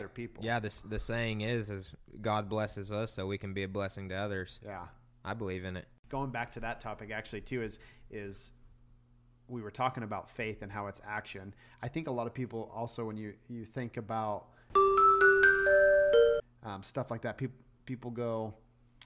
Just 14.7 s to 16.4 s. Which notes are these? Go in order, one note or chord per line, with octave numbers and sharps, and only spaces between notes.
G4 D6
E6
G4 F#6
G6
D5
A#4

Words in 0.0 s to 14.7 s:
other people. Yeah. The, the saying is, is God blesses us so we can be a blessing to others. yeah. I believe in it. Going back to that topic, actually, too, is is we were talking about faith and how it's action. I think a lot of people also, when you you think about